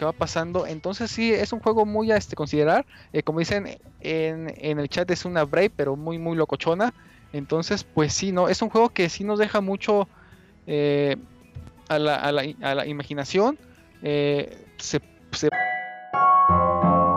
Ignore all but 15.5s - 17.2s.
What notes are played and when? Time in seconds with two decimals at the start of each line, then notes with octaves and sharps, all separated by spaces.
15.52 F#5 G#6 B6
16.13 F#5 G#5 C#6 F6
16.49 F2
16.82 F3 A3 C#4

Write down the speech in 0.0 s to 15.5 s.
que va pasando. Entonces sí, es un juego muy a este, considerar. Eh, como dicen en, en el chat, es una Brave, pero muy, muy locochona. Entonces, pues sí, ¿no? Es un juego que sí nos deja mucho eh, a, la, a, la, a la imaginación. Eh, se, se